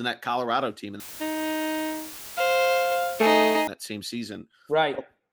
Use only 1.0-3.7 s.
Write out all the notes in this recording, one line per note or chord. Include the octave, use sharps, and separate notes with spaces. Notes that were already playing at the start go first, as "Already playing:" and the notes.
D#4
C5 F5
A3 D#4 G#4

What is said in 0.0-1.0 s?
and that Colorado team in